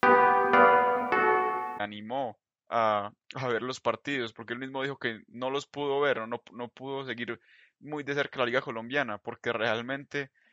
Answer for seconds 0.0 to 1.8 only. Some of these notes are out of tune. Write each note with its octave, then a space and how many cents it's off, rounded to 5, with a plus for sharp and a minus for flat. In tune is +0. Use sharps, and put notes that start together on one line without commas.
B3 +0 G4 +0
B3 +0 D5 -15 F5 -10
F#4 +0 A4 -30